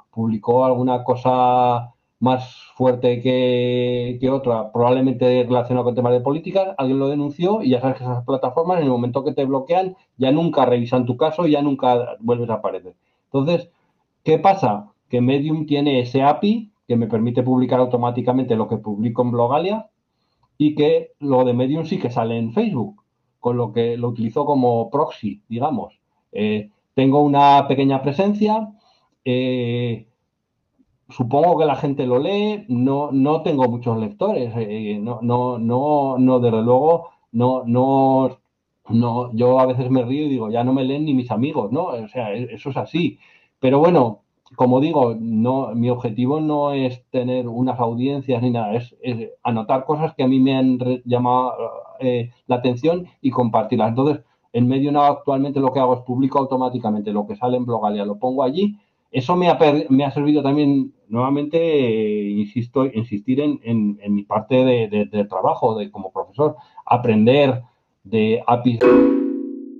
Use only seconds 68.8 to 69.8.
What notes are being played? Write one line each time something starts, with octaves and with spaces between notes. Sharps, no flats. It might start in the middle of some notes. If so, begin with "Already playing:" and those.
B3 C#4 E4 F#4 G4 B4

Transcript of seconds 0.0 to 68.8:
publicó alguna cosa más fuerte que, otra, probablemente relacionada con temas de política, alguien lo denunció y ya sabes que esas plataformas en el momento que te bloquean ya nunca revisan tu caso y ya nunca vuelves a aparecer. Entonces, ¿qué pasa? Que Medium tiene ese API que me permite publicar automáticamente lo que publico en Blogalia y que lo de Medium sí que sale en Facebook, con lo que lo utilizo como proxy, digamos. Eh, tengo una pequeña presencia, eh, supongo que la gente lo lee, no, no tengo muchos lectores, eh, no, no, no, no, desde luego, no, no, no, yo a veces me río y digo, ya no me leen ni mis amigos, ¿no? O sea, e, eso es así. Pero bueno, como digo, no, mi objetivo no es tener unas audiencias ni nada, es, anotar cosas que a mí me han llamado eh, la atención y compartirlas. Entonces, en medio no actualmente lo que hago es publico automáticamente lo que sale en Blogalia, lo pongo allí. Eso me ha, me ha servido también, nuevamente, insisto, insistir en, en, mi parte de, trabajo de, como profesor, aprender de APIs